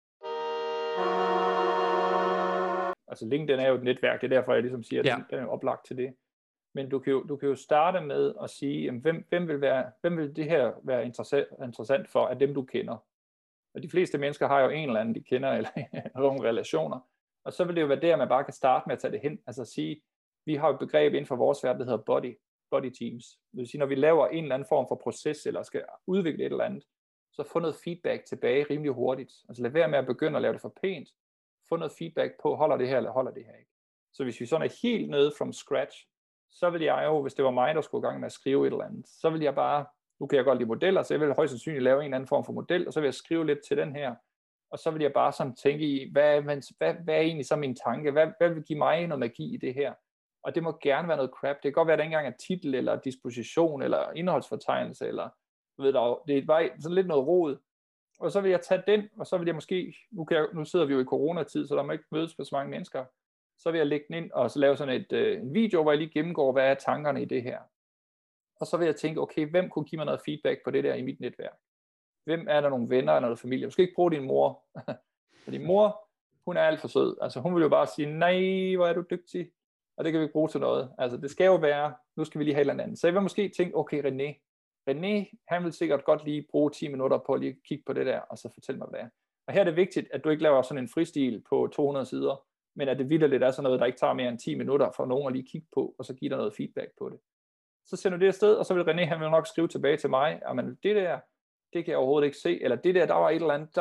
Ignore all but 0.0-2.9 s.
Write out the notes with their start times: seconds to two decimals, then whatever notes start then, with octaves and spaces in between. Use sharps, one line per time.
0.24 G4 A#4 D#5
0.97 F#3 F4 F#4